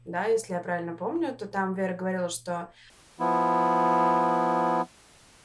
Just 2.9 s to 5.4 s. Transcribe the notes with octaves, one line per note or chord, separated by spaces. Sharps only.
F3 B3 E4